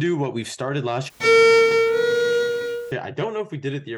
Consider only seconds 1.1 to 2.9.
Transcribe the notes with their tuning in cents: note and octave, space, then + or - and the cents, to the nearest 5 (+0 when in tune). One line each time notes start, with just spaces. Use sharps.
A#4 -40
A#4 +40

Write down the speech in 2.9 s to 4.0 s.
year. I don't know if we did it the year